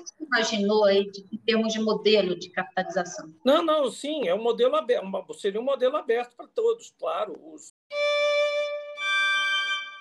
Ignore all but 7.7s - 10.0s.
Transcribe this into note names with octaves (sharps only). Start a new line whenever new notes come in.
D5
D6 G6